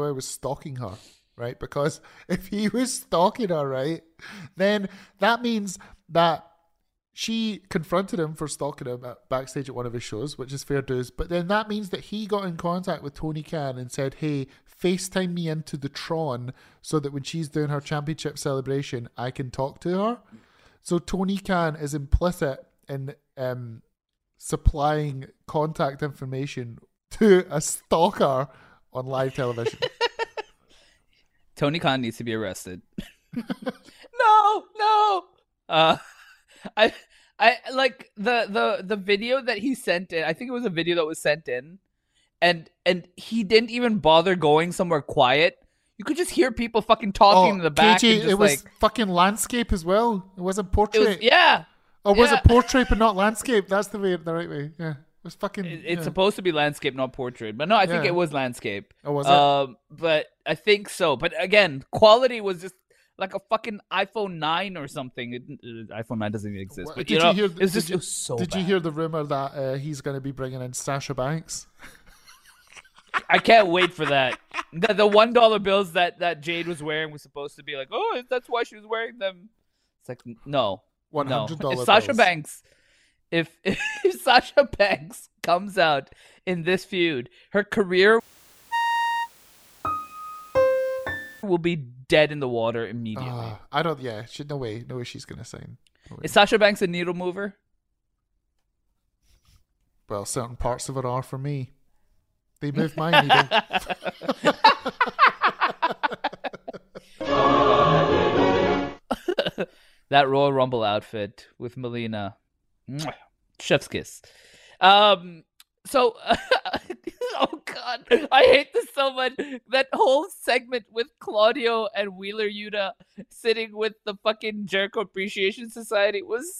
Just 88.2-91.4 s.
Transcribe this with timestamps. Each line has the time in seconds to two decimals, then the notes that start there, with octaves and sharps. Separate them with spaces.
88.72 A#5
89.85 D#6
90.55 C5
91.07 A6